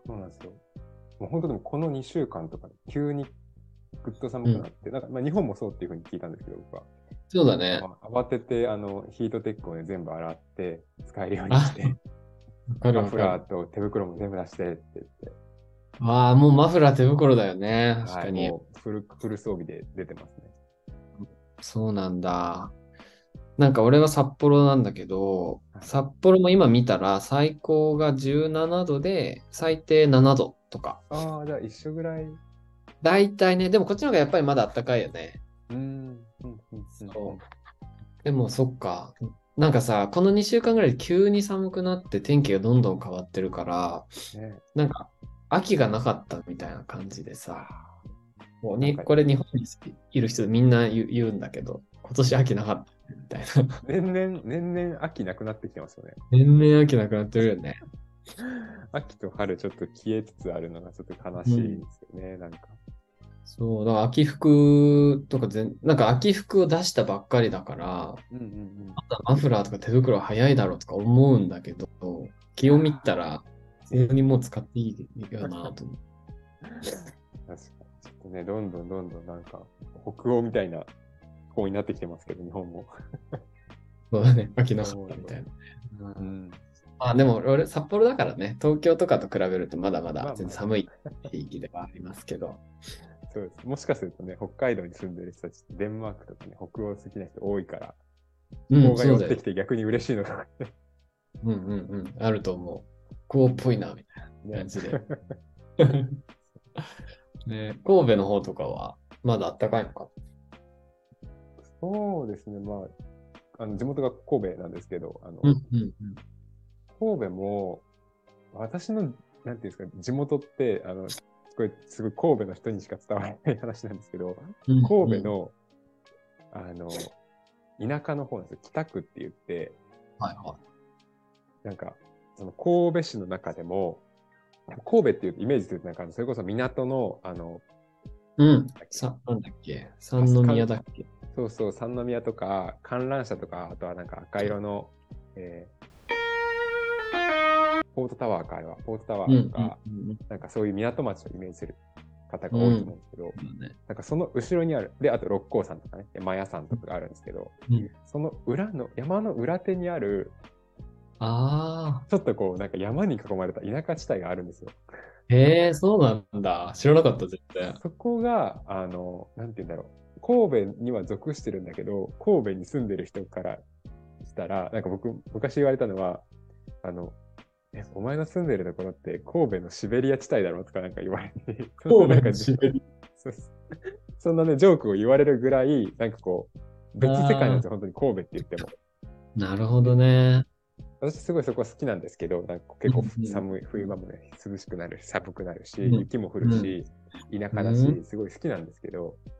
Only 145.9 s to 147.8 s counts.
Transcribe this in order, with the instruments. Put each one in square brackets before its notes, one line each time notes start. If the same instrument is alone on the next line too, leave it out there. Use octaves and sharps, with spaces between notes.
[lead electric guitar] A#4
A4
F4
D#4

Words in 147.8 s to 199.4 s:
ポートタワーか、あれは、ポートタワうんーとか、うんうんなんかそういう港町をイメージする方が多いと思うんですけど、うんねなんかその後ろにある、で、あと六甲山とかね、山屋山とかがあるんですけど、うんその裏の、山の裏手にある、ああ。ちょっとこう、なんか山に囲まれた田舎地帯があるんですよ。へえ、そうなんだ。知らなかった、絶対。そこが、あの、なんて言うんだろう。神戸には属してるんだけど、神戸に住んでる人からしたら、なんか僕、昔言われたのは、あの、え、お前の住んでるところって神戸のシベリア地帯だろとかなんか言われて、 そんななんかシベリそうそんなね、ジョークを言われるぐらい、なんかこう、別世界なんですよ、本当に神戸って言っても。なるほどね。私すごいそこは好きなんですけど、なんか結構寒い、冬場もね、涼しくなるし、寒くなるし、うん。雪も降るし、田舎だし、うすごい好きなんですけど、